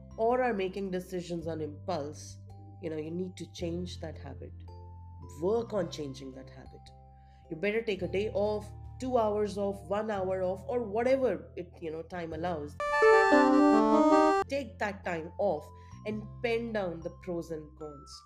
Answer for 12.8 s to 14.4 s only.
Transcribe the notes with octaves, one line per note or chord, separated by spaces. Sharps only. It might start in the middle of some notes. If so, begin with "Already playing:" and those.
Already playing: D5
A5
A4
G4
C4 D4
G4
A3
D#4
G4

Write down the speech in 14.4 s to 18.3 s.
Take that time off and pen down the pros and cons.